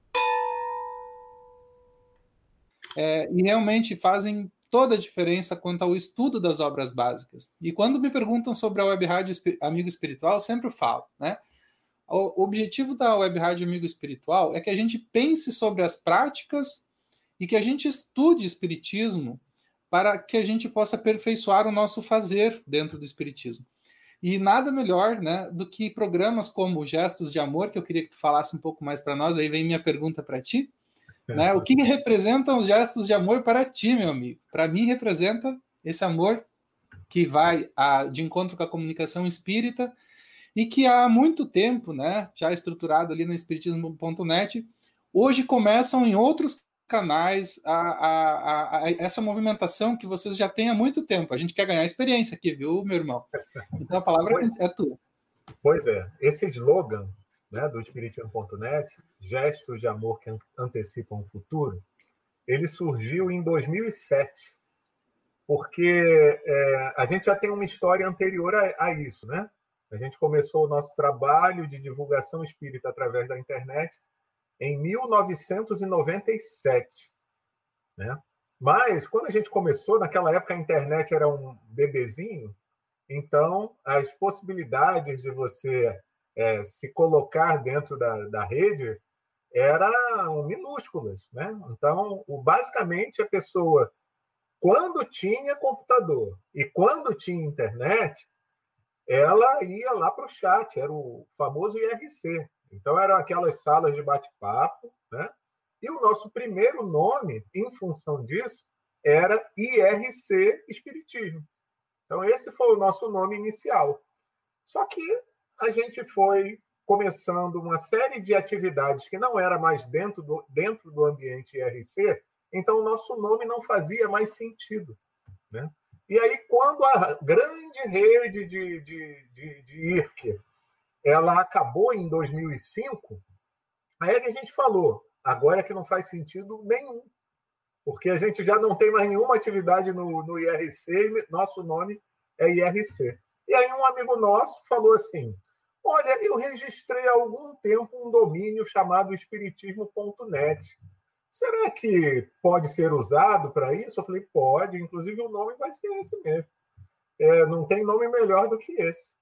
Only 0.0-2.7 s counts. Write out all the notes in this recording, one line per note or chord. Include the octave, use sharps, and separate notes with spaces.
B4 A5 A#5